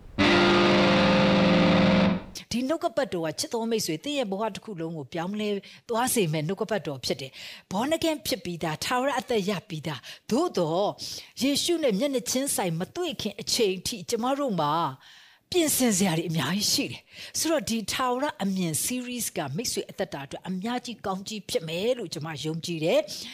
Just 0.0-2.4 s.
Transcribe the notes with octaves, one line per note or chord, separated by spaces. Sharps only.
G2 F3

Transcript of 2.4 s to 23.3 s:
ဒီနှုတ်ကပတ်တော်ကချစ်တော်မိတ်ဆွေတင့်ရဲ့ဘဝတစ်ခုလုံးကိုပြောင်းလဲသွားစေမယ်နှုတ်ကပတ်တ်တော်ဖြစ်တယ်။ဘောနကင်ဖြစ်ပြီးသားထာဝရအသက်ရပြီးသားသို့တော့ယေရှုနဲ့မျက်နှာချင်းဆိုင်မတွေ့ခင်အချိန်ထိကျမတို့မှာပြင်ဆင်စရာတွေအများကြီးရှိတယ်။ ဆိုတော့ဒီထာဝရအမြင် series ကမိတ်ဆွေအသက်တာအတွက်အများကြီးကောင်းကြီးဖြစ်မယ်လို့ကျွန်မယုံကြည်တယ်။